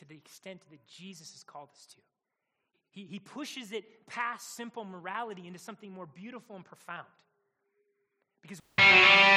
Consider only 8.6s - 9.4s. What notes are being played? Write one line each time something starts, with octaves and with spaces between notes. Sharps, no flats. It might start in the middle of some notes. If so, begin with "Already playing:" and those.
G3
F#3
G3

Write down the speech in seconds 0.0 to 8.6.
to the extent that Jesus has called us to. He, he pushes it past simple morality into something more beautiful and profound. Because